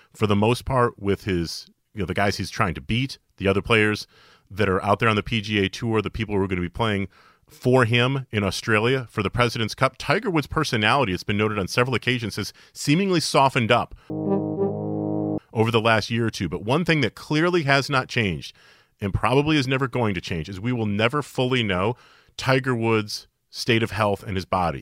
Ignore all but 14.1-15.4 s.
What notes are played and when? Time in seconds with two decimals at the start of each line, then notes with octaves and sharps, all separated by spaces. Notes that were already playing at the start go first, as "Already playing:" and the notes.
Already playing: G#2 D#3
14.25 G3
14.56 G#2 D#3 G3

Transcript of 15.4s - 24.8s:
over the last year or two. But one thing that clearly has not changed and probably is never going to change is we will never fully know Tiger Woods' state of health and his body.